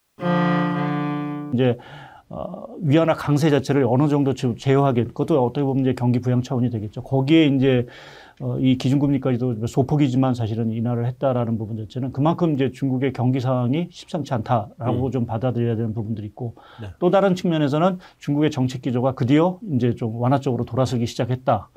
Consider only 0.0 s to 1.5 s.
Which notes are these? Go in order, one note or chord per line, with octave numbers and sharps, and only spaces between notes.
D3 F3
D3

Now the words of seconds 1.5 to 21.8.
이제 어, 위안화 강세 자체를 어느 정도 제어하게 그것도 어떻게 보면 이제 경기 부양 차원이 되겠죠. 거기에 이제 어, 이 기준금리까지도 소폭이지만 사실은 인하를 했다라는 부분 자체는 그만큼 이제 중국의 경기 상황이 심상치 않다라고 음. 좀 받아들여야 되는 부분들이 있고 네. 또 다른 측면에서는 중국의 정책 기조가 드디어 이제 좀 완화 쪽으로 돌아서기 시작했다.